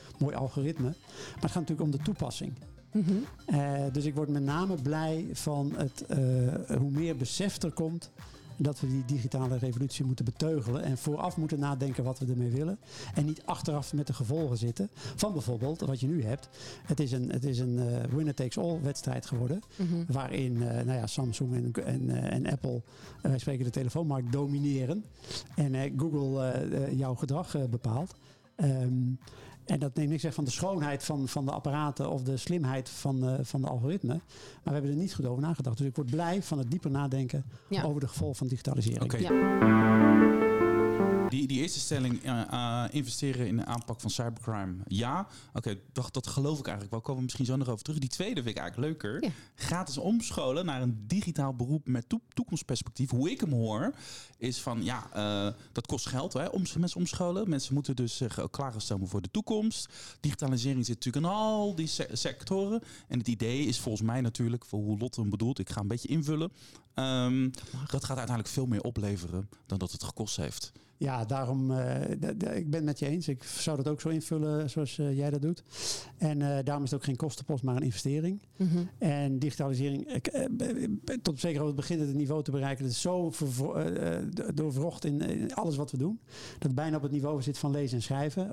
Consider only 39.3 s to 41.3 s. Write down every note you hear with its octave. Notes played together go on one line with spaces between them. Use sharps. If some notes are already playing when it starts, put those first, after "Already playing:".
Already playing: G3 C4 A4
G3
A2
A3
D4
A4
A4
F4
A4
G3